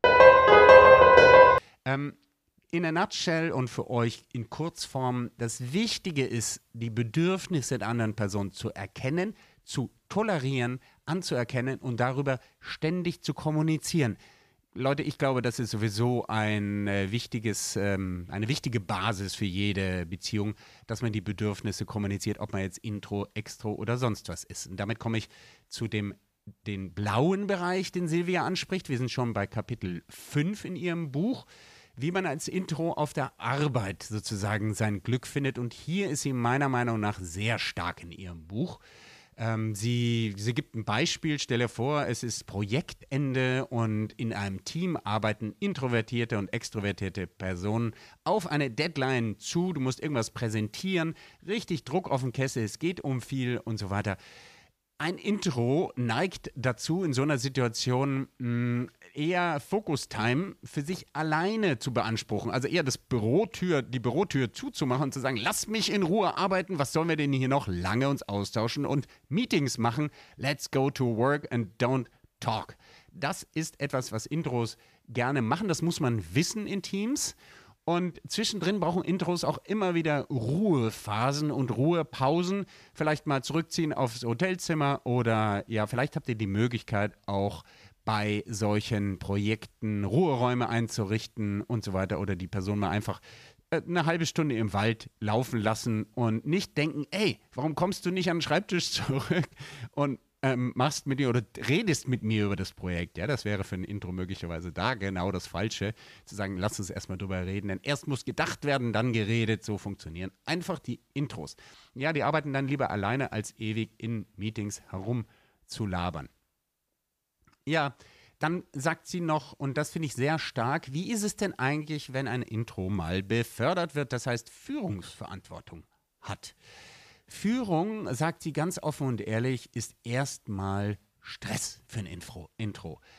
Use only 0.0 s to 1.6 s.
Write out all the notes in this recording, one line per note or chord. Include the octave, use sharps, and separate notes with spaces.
B4
C5
G#4
B4
C5
C5
B4
B4
C5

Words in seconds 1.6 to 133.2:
Ähm, in der Nutshell und für euch in Kurzform, das Wichtige ist, die Bedürfnisse der anderen Person zu erkennen, zu tolerieren, anzuerkennen und darüber ständig zu kommunizieren Leute, ich glaube, das ist sowieso ein äh, wichtiges, ähm, eine wichtige Basis für jede Beziehung, dass man die Bedürfnisse kommuniziert, ob man jetzt Intro, Extro oder sonst was ist. Und damit komme ich zu dem den blauen Bereich, den Silvia anspricht. Wir sind schon bei Kapitel 5 in ihrem Buch, wie man als Intro auf der Arbeit sozusagen sein Glück findet. Und hier ist sie meiner Meinung nach sehr stark in ihrem Buch. Ähm, sie, sie gibt ein Beispiel, stelle vor, es ist Projektende und in einem Team arbeiten introvertierte und extrovertierte Personen auf eine Deadline zu. Du musst irgendwas präsentieren, richtig Druck auf den Kessel, es geht um viel und so weiter ein Intro neigt dazu, in so einer Situation mh, mm, eher Focus-Time für sich alleine zu beanspruchen. Also eher das Bürotür, die Bürotür zuzumachen und zu sagen, lass mich in Ruhe arbeiten, was sollen wir denn hier noch lange uns austauschen und Meetings machen. Let's go to work and don't talk. Das ist etwas, was Intros gerne machen. Das muss man wissen in Teams. Und zwischendrin brauchen Intros auch immer wieder Ruhephasen und Ruhepausen. Vielleicht mal zurückziehen aufs Hotelzimmer oder ja, vielleicht habt ihr die Möglichkeit auch bei solchen Projekten Ruheräume einzurichten und so weiter oder die Person mal einfach äh, eine halbe Stunde im Wald laufen lassen und nicht denken, ey, warum kommst du nicht an den Schreibtisch zurück und ähm, machst mit mir oder redest mit mir über das Projekt. Ja, das wäre für ein Intro möglicherweise da genau das Falsche, zu sagen, lass uns erstmal drüber reden. Denn erst muss gedacht werden, dann geredet. So funktionieren einfach die Intros. Ja, die arbeiten dann lieber alleine, als ewig in Meetings herumzulabern. Ja, dann sagt sie noch, und das finde ich sehr stark, wie ist es denn eigentlich, wenn ein Intro mal befördert wird, das heißt Führungsverantwortung hat? Führung, sagt sie ganz offen und ehrlich, ist erstmal Stress für ein Intro, Intro.